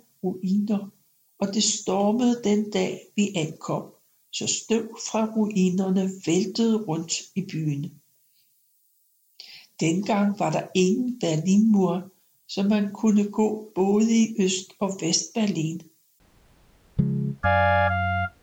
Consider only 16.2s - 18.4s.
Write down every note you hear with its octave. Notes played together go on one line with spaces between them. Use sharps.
C#3 F3 G#3
F#2 D5 F5 G#5
F5